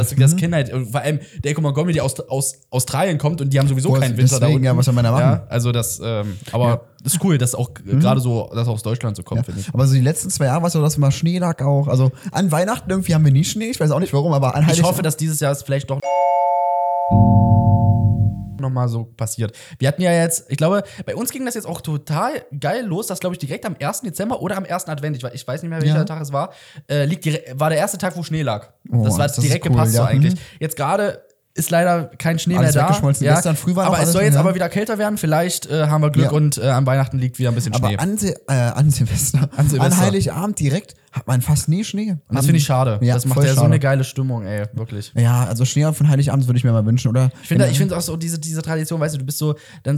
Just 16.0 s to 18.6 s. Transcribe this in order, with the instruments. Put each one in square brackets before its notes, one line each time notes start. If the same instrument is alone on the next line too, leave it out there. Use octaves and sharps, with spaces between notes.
[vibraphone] C#5 F5 A5
[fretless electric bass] G#1 G2 A#2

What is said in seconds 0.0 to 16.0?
Das, das Mhm. kennen halt vor allem Dacre Montgomery, der aus, aus Australien kommt und die haben sowieso Boah, keinen Winter da deswegen, unten. ja, was soll man da machen? Ja, also das, ähm, aber das ist cool, dass auch äh, gerade so, dass aus Deutschland so kommt, Ja. finde ich. Aber so die letzten zwei Jahre war es so, dass immer Schnee lag auch. Also an Weihnachten irgendwie haben wir nie Schnee. Ich weiß auch nicht warum, aber an Ich hoffe, dass dieses Jahr es vielleicht doch